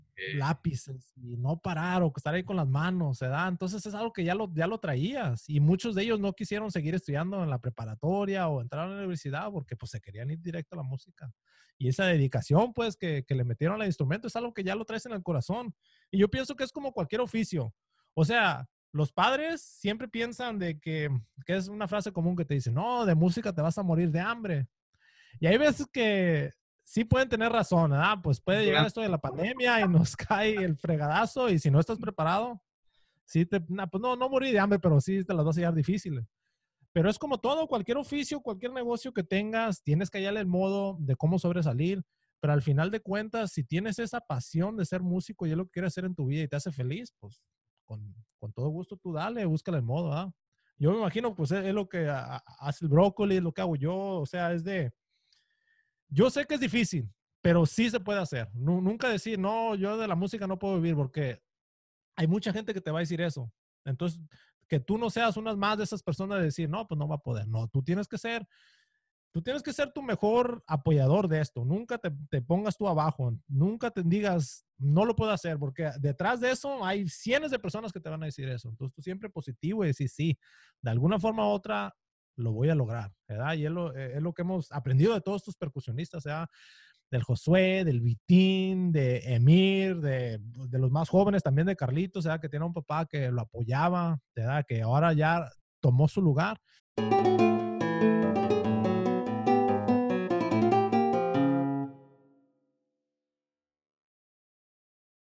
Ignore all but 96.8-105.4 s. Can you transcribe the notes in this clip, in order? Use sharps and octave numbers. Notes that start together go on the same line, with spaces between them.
A2 G#4
G4
A2
F#4
A3 F4
A3
E3
A3
G2
G4
G2
G#4
A2
F#3
B3
A2
B3 G4
G#2
B3
F#3
F3 F4
E4
A2 E4
F4
A2 G4
A#3 G4
F3
C#3